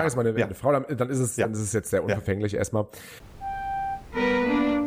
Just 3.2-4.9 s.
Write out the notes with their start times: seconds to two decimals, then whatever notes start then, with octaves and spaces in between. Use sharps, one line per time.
3.40 G5
4.14 G3 B3 A#4 B4
4.45 A#3 D4